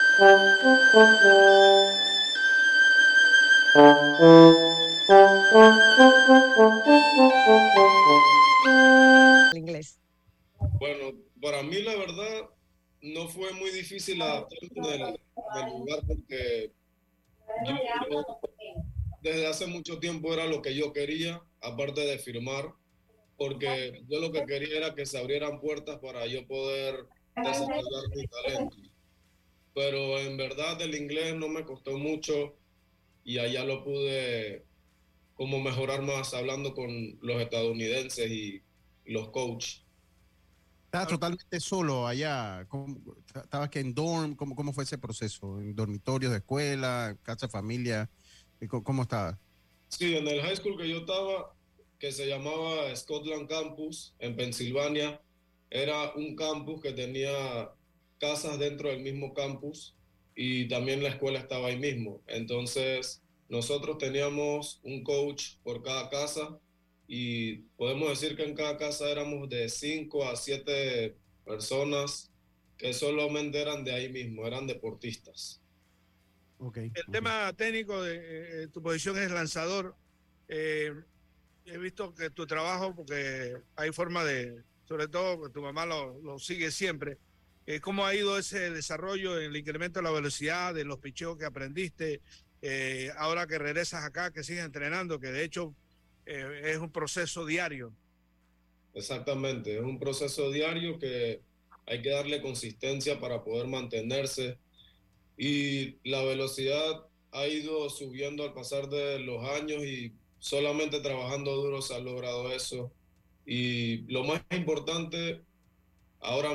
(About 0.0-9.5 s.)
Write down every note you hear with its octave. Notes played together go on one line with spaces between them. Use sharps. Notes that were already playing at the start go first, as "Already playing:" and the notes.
Already playing: G6
G3
C4 G6
A3
G3
A6
G6
D3
E3 A6
G3 G6
A3
C4
C4
A3
D4 A5
C4
G5
A3
G3 C6
D3
C4 G6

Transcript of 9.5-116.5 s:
el inglés? Bueno, para mí la verdad no fue muy difícil adaptarme del, del lugar porque yo, yo desde hace mucho tiempo era lo que yo quería, aparte de firmar, porque yo lo que quería era que se abrieran puertas para yo poder desarrollar mi talento. Pero en verdad el inglés no me costó mucho y allá lo pude como mejorar más hablando con los estadounidenses y los coaches. Estabas totalmente solo allá. ¿Cómo- ¿Estabas que en dorm? ¿Cómo, ¿Cómo fue ese proceso? ¿En dormitorios de escuela, casa de familia? ¿Y ¿Cómo, cómo estabas? Sí, en el high school que yo estaba, que se llamaba Scotland Campus, en Pensilvania, era un campus que tenía casas dentro del mismo campus y también la escuela estaba ahí mismo. Entonces, nosotros teníamos un coach por cada casa y podemos decir que en cada casa éramos de 5 a 7 personas que solamente eran de ahí mismo, eran deportistas. Okay, El tema técnico de eh, tu posición es lanzador. Eh, he visto que tu trabajo, porque hay forma de, sobre todo que tu mamá lo, sigue siempre, eh, ¿cómo ha ido ese desarrollo el incremento de la velocidad, de los picheos que aprendiste, eh, ahora que regresas acá, que sigues entrenando, que de hecho eh, es un proceso diario? Exactamente, es un proceso diario que hay que darle consistencia para poder mantenerse y la velocidad ha ido subiendo al pasar de los años y solamente trabajando duro se ha logrado eso. Y lo más importante ahora